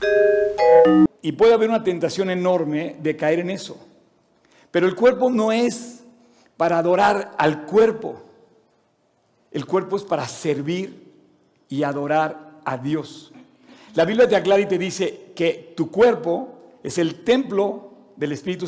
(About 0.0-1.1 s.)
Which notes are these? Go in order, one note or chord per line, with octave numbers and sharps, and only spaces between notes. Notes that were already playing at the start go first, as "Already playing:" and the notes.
G4 G#4 D#5
B4 C5 D#5 G#5
F#3 D#4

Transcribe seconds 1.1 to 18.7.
y puede haber una tentación enorme de caer en eso. Pero el cuerpo no es para adorar al cuerpo. El cuerpo es para servir y adorar a Dios. La Biblia te aclara y te dice que tu cuerpo es el templo del Espíritu